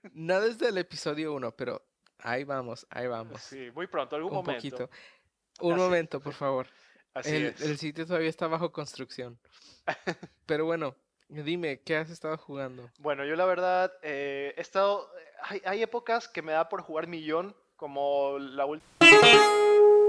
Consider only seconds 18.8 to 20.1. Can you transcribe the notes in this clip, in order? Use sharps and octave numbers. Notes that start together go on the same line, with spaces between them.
E4
G#4
A#3
G#4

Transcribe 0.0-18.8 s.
No desde el episodio uno, pero ahí vamos, ahí vamos. Sí, muy pronto, algún Un momento. Poquito. Un momento, por favor. Así el, es. el sitio todavía está bajo construcción. Pero bueno, Dime, ¿qué has estado jugando? Bueno, yo la verdad eh, he estado... Hay, épocas que me da por jugar millón, como, la,